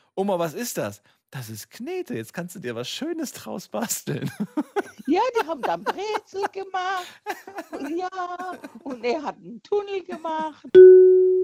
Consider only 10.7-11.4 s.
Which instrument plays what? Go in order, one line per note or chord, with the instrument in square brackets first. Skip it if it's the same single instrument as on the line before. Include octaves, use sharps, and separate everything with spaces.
[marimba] F#4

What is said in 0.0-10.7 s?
Oma, was ist das? Das ist Knete. Jetzt kannst du dir was Schönes draus basteln. Ja, die haben dann Brezel gemacht. Und ja, und er hat einen Tunnel gemacht.